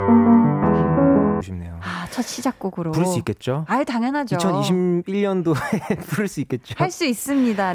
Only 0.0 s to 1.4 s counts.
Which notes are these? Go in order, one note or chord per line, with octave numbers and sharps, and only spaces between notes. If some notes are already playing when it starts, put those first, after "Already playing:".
Already playing: G2
A#3
A#3
D3
E2 G#3
D#3
C#4
G#3